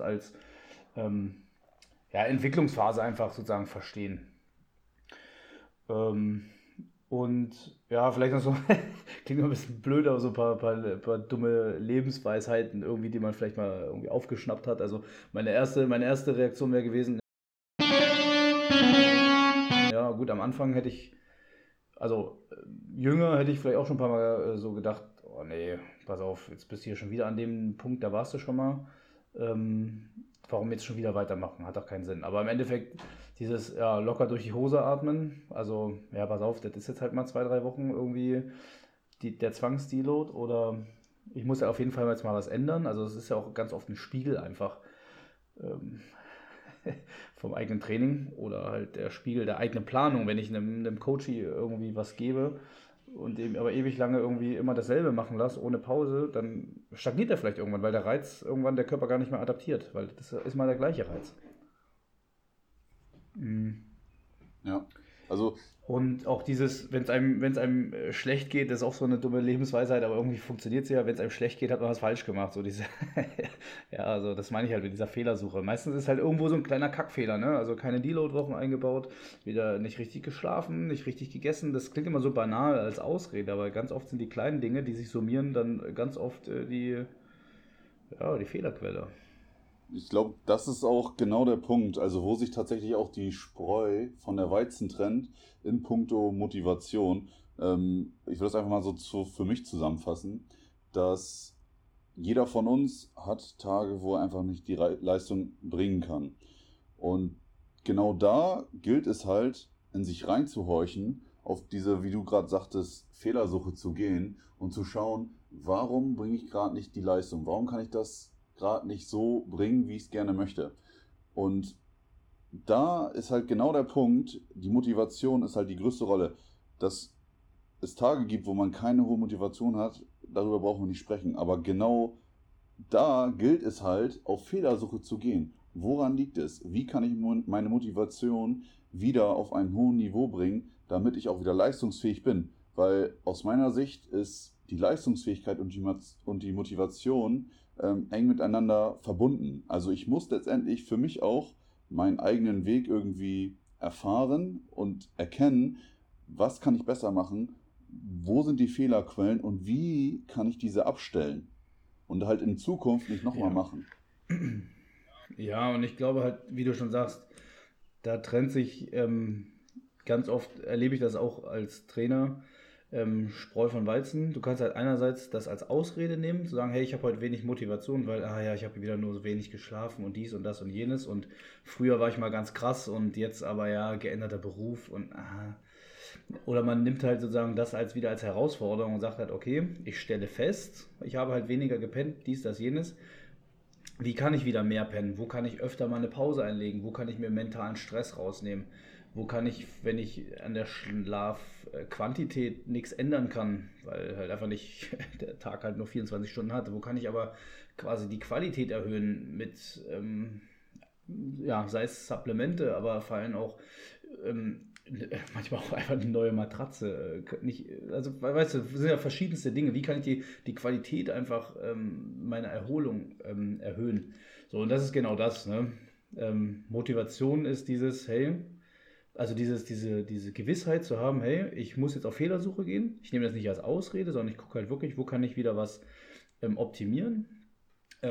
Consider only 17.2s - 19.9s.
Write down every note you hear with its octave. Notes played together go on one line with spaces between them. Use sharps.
D4
C#4
D4
C#4
B3
C#4
B3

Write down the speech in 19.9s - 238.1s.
ja gut, am Anfang hätte ich, also äh, jünger hätte ich vielleicht auch schon ein paar Mal äh, so gedacht, oh nee, pass auf, jetzt bist du hier schon wieder an dem Punkt, da warst du schon mal. Ähm, warum jetzt schon wieder weitermachen? Hat doch keinen Sinn. Aber im Endeffekt, dieses ja, locker durch die Hose atmen, also ja, pass auf, das ist jetzt halt mal zwei, drei Wochen irgendwie die, der Zwangsdeload oder ich muss ja auf jeden Fall jetzt mal was ändern. Also es ist ja auch ganz oft ein Spiegel einfach ähm, vom eigenen Training oder halt der Spiegel der eigenen Planung, wenn ich einem, einem Coachy irgendwie was gebe und eben aber ewig lange irgendwie immer dasselbe machen lasse, ohne Pause, dann stagniert er vielleicht irgendwann, weil der Reiz irgendwann der Körper gar nicht mehr adaptiert, weil das ist mal der gleiche Reiz. Mhm. Ja, also und auch dieses, wenn es einem, wenn es einem äh, schlecht geht, das ist auch so eine dumme Lebensweisheit, aber irgendwie funktioniert sie ja, wenn es einem schlecht geht, hat man was falsch gemacht. So diese, ja, also das meine ich halt mit dieser Fehlersuche. Meistens ist halt irgendwo so ein kleiner Kackfehler, ne? Also keine Deload-Wochen eingebaut, wieder nicht richtig geschlafen, nicht richtig gegessen. Das klingt immer so banal als Ausrede, aber ganz oft sind die kleinen Dinge, die sich summieren, dann ganz oft äh, die, ja, die Fehlerquelle. Ich glaube, das ist auch genau der Punkt, also wo sich tatsächlich auch die Spreu von der Weizen trennt in puncto Motivation. Ähm, ich will das einfach mal so zu, für mich zusammenfassen, dass jeder von uns hat Tage, wo er einfach nicht die Leistung bringen kann. Und genau da gilt es halt, in sich reinzuhorchen auf diese, wie du gerade sagtest, Fehlersuche zu gehen und zu schauen, warum bringe ich gerade nicht die Leistung? Warum kann ich das gerade nicht so bringen, wie ich es gerne möchte? Und da ist halt genau der Punkt, die Motivation ist halt die größte Rolle. Dass es Tage gibt, wo man keine hohe Motivation hat, darüber brauchen wir nicht sprechen. Aber genau da gilt es halt, auf Fehlersuche zu gehen. Woran liegt es? Wie kann ich meine Motivation wieder auf ein hohes Niveau bringen, damit ich auch wieder leistungsfähig bin? Weil aus meiner Sicht ist die Leistungsfähigkeit und die, Motivation ähm, eng miteinander verbunden. Also ich muss letztendlich für mich auch meinen eigenen Weg irgendwie erfahren und erkennen, was kann ich besser machen, wo sind die Fehlerquellen und wie kann ich diese abstellen und halt in Zukunft nicht nochmal ja. machen. Ja, und ich glaube halt, wie du schon sagst, da trennt sich ähm, ganz oft, erlebe ich das auch als Trainer, ähm, Spreu von Weizen. Du kannst halt einerseits das als Ausrede nehmen, zu sagen, hey, ich habe heute wenig Motivation, weil, ah ja, ich habe wieder nur so wenig geschlafen und dies und das und jenes und früher war ich mal ganz krass und jetzt aber ja, geänderter Beruf und ah. Oder man nimmt halt sozusagen das als wieder als Herausforderung und sagt halt, okay, ich stelle fest, ich habe halt weniger gepennt, dies, das, jenes wie kann ich wieder mehr pennen? Wo kann ich öfter mal eine Pause einlegen? Wo kann ich mir mentalen Stress rausnehmen? Wo kann ich, wenn ich an der Schlafquantität nichts ändern kann, weil halt einfach nicht der Tag halt nur 24 Stunden hatte, wo kann ich aber quasi die Qualität erhöhen mit, ähm, ja, sei es Supplemente, aber vor allem auch ähm, manchmal auch einfach eine neue Matratze. Äh, nicht, also, weißt du, sind ja verschiedenste Dinge. Wie kann ich die, die Qualität einfach ähm, meiner Erholung ähm, erhöhen? So, und das ist genau das. Ne? Ähm, Motivation ist dieses, hey, also dieses, diese, diese Gewissheit zu haben, hey, ich muss jetzt auf Fehlersuche gehen. Ich nehme das nicht als Ausrede, sondern ich gucke halt wirklich, wo kann ich wieder was ähm, optimieren äh,